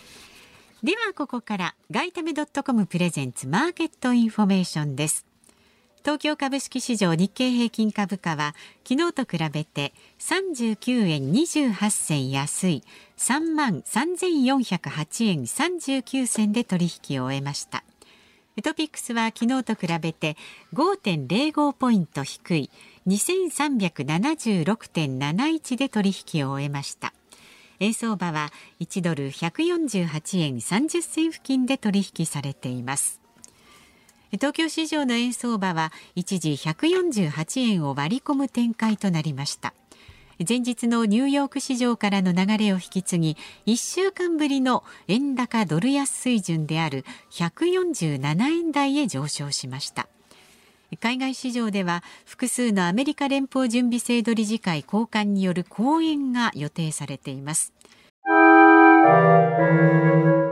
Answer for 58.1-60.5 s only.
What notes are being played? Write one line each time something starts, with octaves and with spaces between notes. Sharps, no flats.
E4 G#4 F#5 G5
C#3 E3 G4 A#4 D5 F5
D#3 E3 E4 A4 A#4 C#5